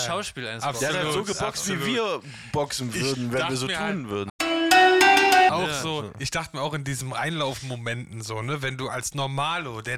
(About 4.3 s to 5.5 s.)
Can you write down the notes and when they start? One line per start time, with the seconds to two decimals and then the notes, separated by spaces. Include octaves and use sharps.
4.40 E4
4.71 F#4
5.01 G4
5.17 G4
5.32 F#4